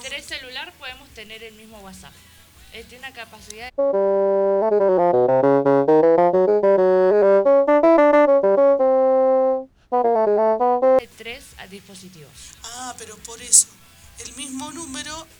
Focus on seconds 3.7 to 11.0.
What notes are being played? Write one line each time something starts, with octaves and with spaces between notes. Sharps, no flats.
C#4
G3
A3
G#3
G3
F#3
F3
B2
C3
C#3
C#3
D#3
E3
F3
F#3
G#3
G3
F#3
G#3
G3
C#4
D4
E4
D4
D4
C#4
G3
C#4
C4
B3
A#3
A3
G#3
A3
B3
C4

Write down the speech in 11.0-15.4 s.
de tres a dispositivos. Ah, pero por eso. El mismo número